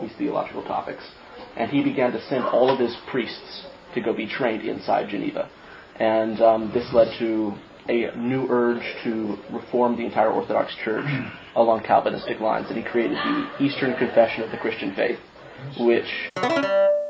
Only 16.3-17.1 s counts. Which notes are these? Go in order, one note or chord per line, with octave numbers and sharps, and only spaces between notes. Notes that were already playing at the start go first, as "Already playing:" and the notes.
F#3
B3
E4
C#4
G3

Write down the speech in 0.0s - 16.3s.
these theological topics. And he began to send all of his priests to go be trained inside Geneva. And um, this led to a new urge to reform the entire Orthodox Church along Calvinistic lines. And he created the Eastern Confession of the Christian Faith, which